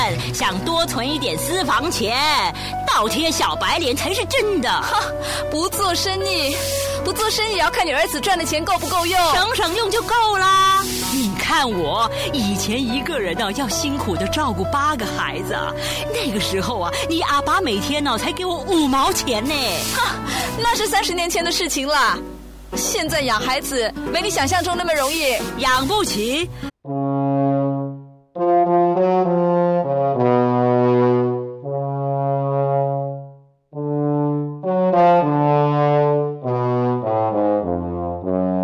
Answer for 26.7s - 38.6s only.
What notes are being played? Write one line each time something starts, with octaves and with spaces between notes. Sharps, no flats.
C#3
F3
F3
F#3
F3
C#3
B2
C#3
D3
F#3
F3
D3
B2
A2
G#2
F2
F#2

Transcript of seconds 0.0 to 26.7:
想多存一点私房钱，倒贴小白脸才是真的。哈，不做生意，不做生意也要看你儿子赚的钱够不够用，省省用就够啦。你看我以前一个人呢，要辛苦的照顾八个孩子，那个时候啊，你阿爸每天呢才给我五毛钱呢。哈，那是三十年前的事情了。现在养孩子没你想象中那么容易，养不起，